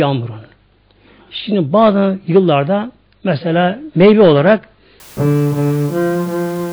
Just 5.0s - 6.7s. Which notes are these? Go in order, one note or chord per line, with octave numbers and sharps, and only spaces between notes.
D3
D3
F3
F3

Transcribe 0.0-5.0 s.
yağmurun. Şimdi bazı yıllarda mesela meyve olarak